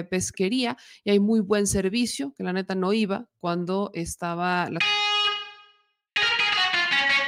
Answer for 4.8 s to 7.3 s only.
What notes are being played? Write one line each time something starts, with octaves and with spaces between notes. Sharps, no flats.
G#4
G#4
A#4
G#4
G#4
F#4
F4
C#4
C#4